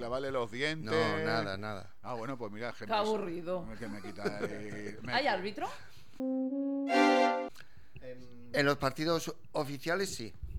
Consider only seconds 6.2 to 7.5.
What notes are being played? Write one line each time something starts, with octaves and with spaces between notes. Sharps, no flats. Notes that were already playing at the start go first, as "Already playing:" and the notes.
Already playing: C4
C#4
B3 D4 G4 C5 F5